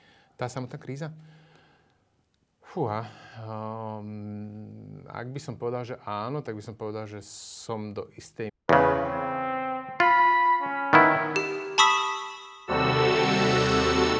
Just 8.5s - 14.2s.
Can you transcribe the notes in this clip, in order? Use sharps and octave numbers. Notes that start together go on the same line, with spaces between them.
E2 C#3 B4
C4
F4 B5
C#4
D#3 B3 E4
G4
A5 B5 C#6 D#6 E6 B6
D#2 C3 G3 F#4 A4 E6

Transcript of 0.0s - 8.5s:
Tá samotná kríza? Fúha, um, ak by som povedal, že áno, tak by som povedal, že som do istej